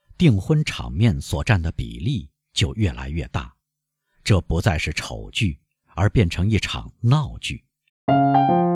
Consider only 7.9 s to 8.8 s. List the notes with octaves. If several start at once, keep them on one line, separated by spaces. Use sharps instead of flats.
C#3 F5
G5
F3